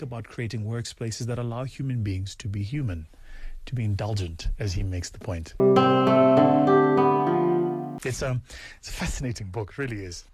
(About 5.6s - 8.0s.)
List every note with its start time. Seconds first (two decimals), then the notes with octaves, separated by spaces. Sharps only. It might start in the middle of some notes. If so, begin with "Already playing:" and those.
Already playing: C3 G3
5.76 C4
6.07 A3
6.37 D3
6.67 G4
6.97 B3
7.27 F3